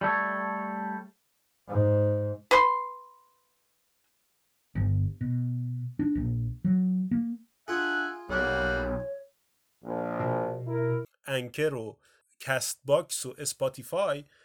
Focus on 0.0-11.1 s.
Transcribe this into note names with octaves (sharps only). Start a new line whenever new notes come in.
G3 A3 A4 C#5
G#2
B4 C6
G1
B2
D4
A#1
F#3
A#3
D4 F4 G#4 E5 F#5 G#5
B1 G3 A#3 C#5 F#5
A#1
B2
E4 A#4